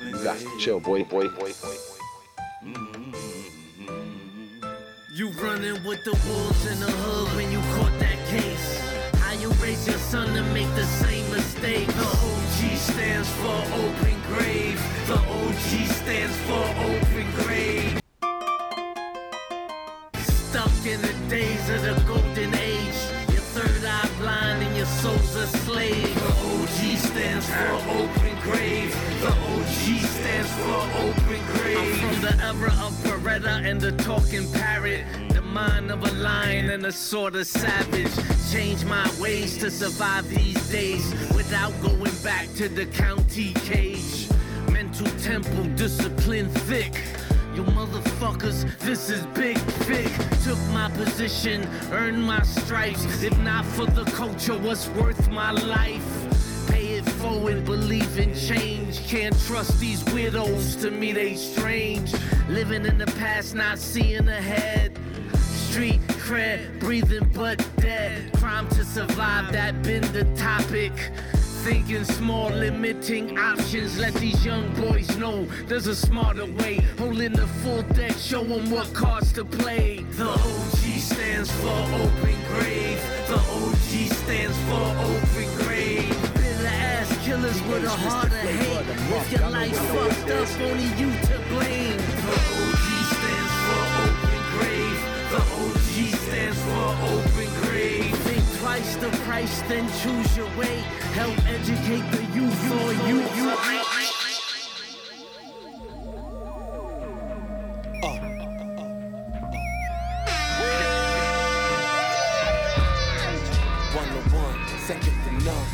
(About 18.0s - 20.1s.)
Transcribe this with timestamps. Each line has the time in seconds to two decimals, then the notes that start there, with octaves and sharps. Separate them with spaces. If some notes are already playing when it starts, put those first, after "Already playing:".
18.22 F4 D6
18.41 D#5
18.47 D6
18.59 F4
18.71 C6
18.77 F4
18.96 F4 G#5
19.15 C5
19.32 D#5 B5
19.50 F4
19.69 D#4 C6
19.87 D#5